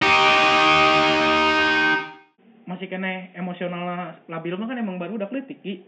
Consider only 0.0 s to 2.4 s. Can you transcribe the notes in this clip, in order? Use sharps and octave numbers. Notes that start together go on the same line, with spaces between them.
D#4 G4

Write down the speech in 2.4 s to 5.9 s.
masih kene emosional labil mah kan emang baru udah kritik ki.